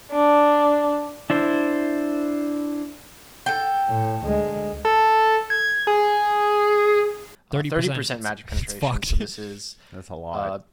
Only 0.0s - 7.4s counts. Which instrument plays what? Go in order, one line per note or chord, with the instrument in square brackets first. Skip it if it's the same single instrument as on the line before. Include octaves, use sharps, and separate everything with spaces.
[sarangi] D4
[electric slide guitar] D4 E4 C5
[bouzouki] A4 G5
[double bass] A2
D2 G#3
[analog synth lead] A4
G#6
G#4